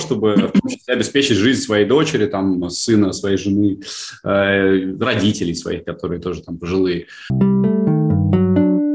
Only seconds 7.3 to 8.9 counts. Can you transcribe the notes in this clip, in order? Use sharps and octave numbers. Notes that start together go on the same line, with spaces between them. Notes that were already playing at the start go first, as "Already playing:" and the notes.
Already playing: C2
G3
A3
D#3
G2
F#3
D4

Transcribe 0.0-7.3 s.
чтобы обеспечить жизнь своей дочери, там, сына, своей жены, э, родителей своих, которые тоже там пожилые.